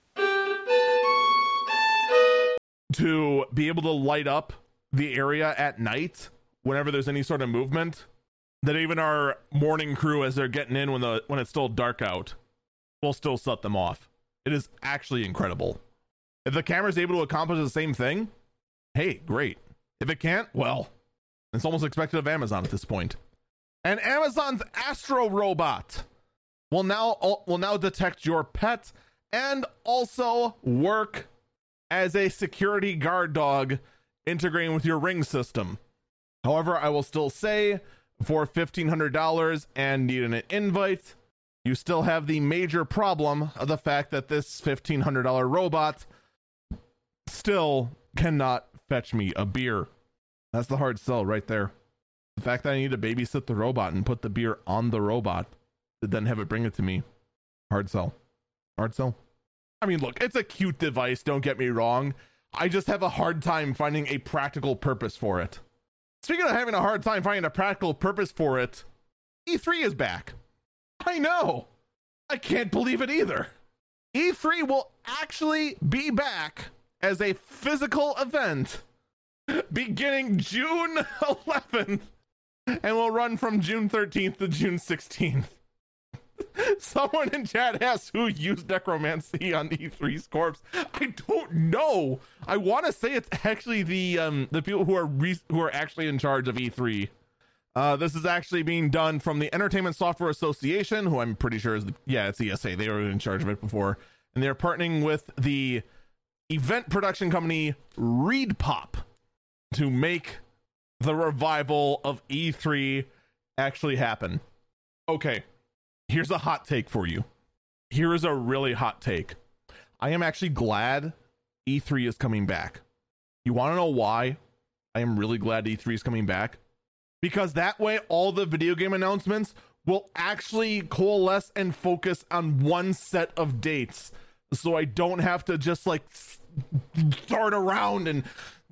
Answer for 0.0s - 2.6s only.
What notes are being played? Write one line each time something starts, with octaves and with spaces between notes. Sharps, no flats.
G4
B4 A5
C#6
A5
B4 D#5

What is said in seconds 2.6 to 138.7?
to be able to light up the area at night whenever there's any sort of movement that even our morning crew as they're getting in when the when it's still dark out will still set them off. It is actually incredible. If the camera's able to accomplish the same thing, hey, great. If it can't, well, it's almost expected of Amazon at this point. And Amazon's Astro Robot will now uh, will now detect your pet and also work as a security guard dog integrating with your ring system. However, I will still say for $1,500 and need an invite, you still have the major problem of the fact that this $1,500 robot still cannot fetch me a beer. That's the hard sell right there. The fact that I need to babysit the robot and put the beer on the robot, to then have it bring it to me. Hard sell. Hard sell. I mean, look, it's a cute device, don't get me wrong. I just have a hard time finding a practical purpose for it. Speaking of having a hard time finding a practical purpose for it, E3 is back. I know. I can't believe it either. E3 will actually be back as a physical event beginning June 11th and will run from June 13th to June 16th. Someone in chat asks who used necromancy on E3's corpse. I don't know. I want to say it's actually the um the people who are re- who are actually in charge of E3. Uh, this is actually being done from the Entertainment Software Association, who I'm pretty sure is the, yeah, it's ESA. They were in charge of it before, and they're partnering with the event production company ReedPop to make the revival of E3 actually happen. Okay, here's a hot take for you. Here is a really hot take. I am actually glad E3 is coming back. You want to know why? I am really glad E3 is coming back because that way all the video game announcements will actually coalesce and focus on one set of dates so I don't have to just like dart around and